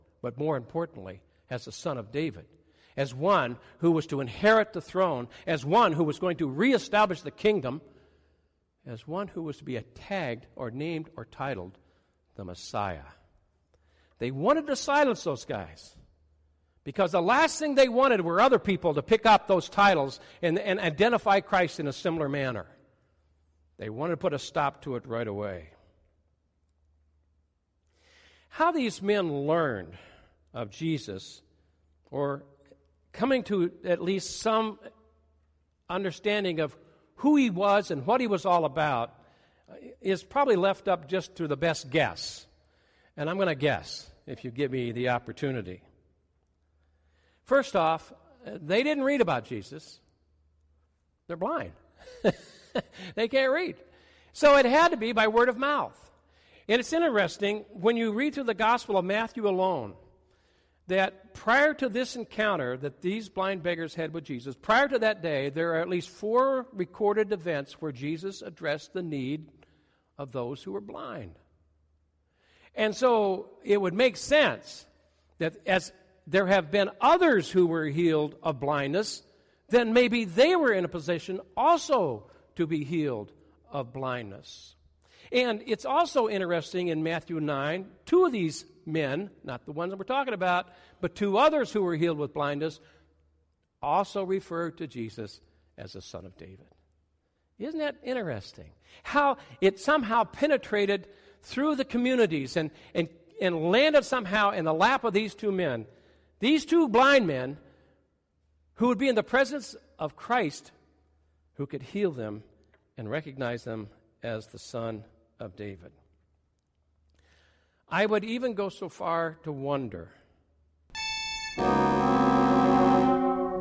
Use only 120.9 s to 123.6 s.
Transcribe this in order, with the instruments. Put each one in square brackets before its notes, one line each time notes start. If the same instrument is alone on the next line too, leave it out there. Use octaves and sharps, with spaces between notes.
[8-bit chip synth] A5 C#7
[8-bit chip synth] C#2 [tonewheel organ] F#3 F#4 [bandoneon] A#3 B3 [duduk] D#4
[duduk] C4